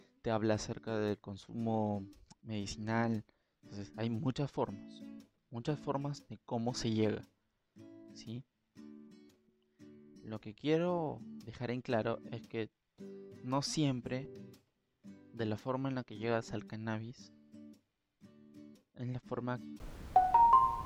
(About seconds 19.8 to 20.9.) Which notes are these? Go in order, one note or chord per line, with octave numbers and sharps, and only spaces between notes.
F#5
A#5
C6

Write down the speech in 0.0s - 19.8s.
te habla acerca del consumo medicinal. Entonces, hay muchas formas, muchas formas de cómo se llega. ¿Sí? Lo que quiero dejar en claro es que no siempre de la forma en la que llegas al cannabis es la forma